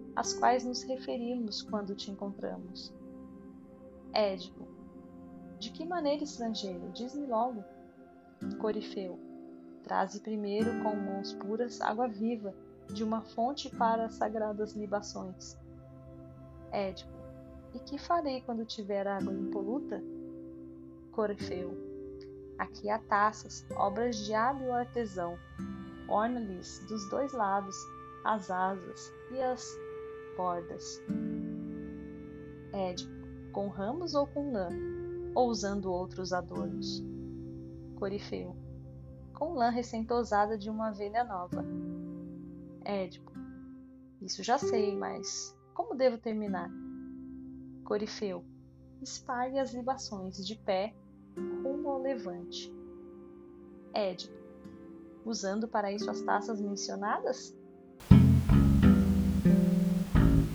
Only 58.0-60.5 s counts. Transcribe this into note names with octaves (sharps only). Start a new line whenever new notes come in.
F2 C3 G#3 A3
F#1 C#2
B1 E2 G3 B3
F3 G3
D#1 A1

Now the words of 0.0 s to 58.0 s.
às quais nos referimos quando te encontramos. Édipo, de que maneira, estrangeiro? Diz-me logo. Corifeu, traze primeiro com mãos puras água viva de uma fonte para as sagradas libações. Édipo, e que farei quando tiver água impoluta? Corifeu. Aqui há taças, obras de hábil artesão. Orna-lhes dos dois lados as asas e as bordas. Édipo, com ramos ou com lã, ou usando outros adornos. Corifeu, com lã recém-tosada de uma velha nova. Édipo, isso já sei, mas como devo terminar? Corifeu, espalhe as libações de pé rumo ao levante. Édipo, usando para isso as taças mencionadas?